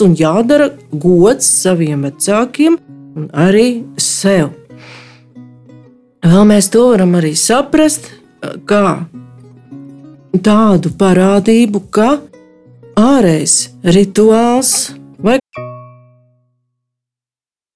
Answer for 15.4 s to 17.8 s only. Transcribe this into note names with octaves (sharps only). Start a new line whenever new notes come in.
B2 D#5 C#6 D7 E7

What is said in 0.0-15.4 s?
un jādara gods saviem vecākiem un arī sev. Vēl mēs to varam arī saprast, kā tādu parādību, ka ārējais rituāls vai